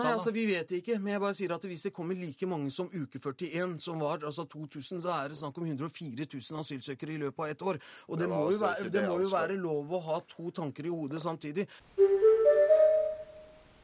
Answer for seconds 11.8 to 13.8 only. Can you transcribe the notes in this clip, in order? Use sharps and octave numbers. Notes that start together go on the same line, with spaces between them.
G4
A4
D5
D#5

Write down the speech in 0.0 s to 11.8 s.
Nei, altså vi vet ikke. Men jeg bare sier at hvis det kommer like mange som uke 41, som var altså 2000, så er det snakk om 104 000 asylsøkere i løpet av ett år. Og det, det må, jo være, være, det må jo være lov å ha to tanker i hodet hodet samtidig.